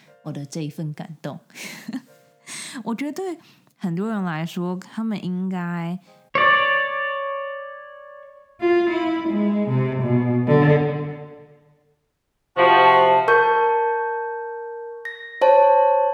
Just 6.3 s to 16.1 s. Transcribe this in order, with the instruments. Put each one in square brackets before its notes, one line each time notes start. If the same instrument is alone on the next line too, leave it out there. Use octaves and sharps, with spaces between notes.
[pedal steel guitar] C#5 D5
[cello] F4
E4
G#3
C3
B2
D3
[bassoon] C3 [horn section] F3 [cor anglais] F#4 [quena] A5
[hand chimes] A#4 A5 C#6 G6
A#6
C5 C#5 A5